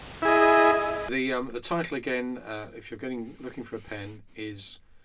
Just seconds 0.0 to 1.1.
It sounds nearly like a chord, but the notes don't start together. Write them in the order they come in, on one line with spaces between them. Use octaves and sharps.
E4 G#4 D#5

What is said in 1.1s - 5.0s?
the um, the title again, uh, if you're getting looking for a pen, is